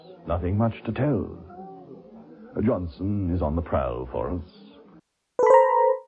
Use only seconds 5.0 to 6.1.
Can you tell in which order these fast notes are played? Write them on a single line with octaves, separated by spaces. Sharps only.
B4 A4 B5 C5 A#5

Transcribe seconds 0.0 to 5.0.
nothing much to tell. Johnson is on the prowl for us.